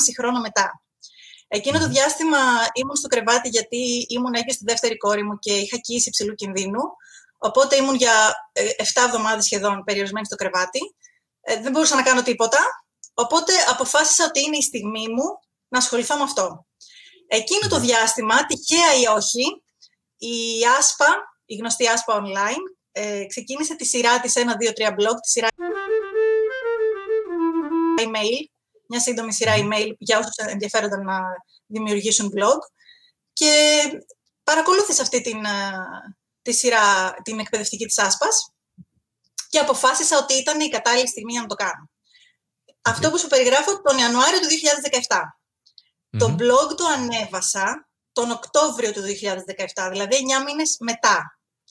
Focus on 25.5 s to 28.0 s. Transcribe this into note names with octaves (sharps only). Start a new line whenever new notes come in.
F4
A4
G4
A4
G4
A4
C5
A#4
A4
G4
A4
G4
F4
E4
E4
D4
E4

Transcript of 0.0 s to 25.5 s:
χρόνο μετά. Εκείνο το διάστημα ήμουν στο κρεβάτι γιατί ήμουν έγκυο στη δεύτερη κόρη μου και είχα κύηση υψηλού κινδύνου. Οπότε ήμουν για 7 ε, εβδομάδες σχεδόν περιορισμένη στο κρεβάτι. Ε, δεν μπορούσα να κάνω τίποτα. Οπότε αποφάσισα ότι είναι η στιγμή μου να ασχοληθώ με αυτό. Εκείνο το διάστημα, τυχαία ή όχι, η Άσπα, η γνωστή Άσπα Online, ε, ξεκίνησε τη σειρά της 1-2-3 blog, τη σειρά